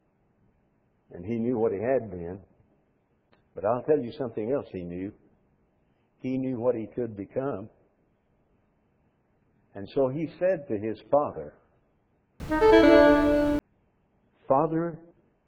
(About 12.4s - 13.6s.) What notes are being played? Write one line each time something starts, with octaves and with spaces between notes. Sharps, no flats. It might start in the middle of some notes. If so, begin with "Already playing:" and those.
D#4
A4
E4
D4